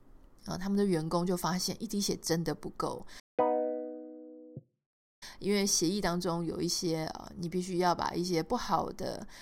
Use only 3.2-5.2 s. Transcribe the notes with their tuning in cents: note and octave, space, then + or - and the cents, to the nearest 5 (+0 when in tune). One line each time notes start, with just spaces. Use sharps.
B3 +0 D#4 +0 B4 +0